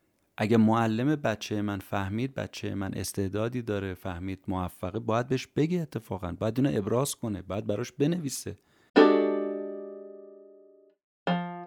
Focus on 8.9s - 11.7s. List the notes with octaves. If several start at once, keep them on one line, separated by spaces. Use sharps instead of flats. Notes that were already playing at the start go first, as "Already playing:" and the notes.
G#3 D4 F#4 G4 A4
F3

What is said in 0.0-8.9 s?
اگه معلم بچه من فهمید بچه من استعدادی داره فهمید موفقه باید بهش بگه اتفاقا. باید اینو ابراز کنه باید براش بنویسه.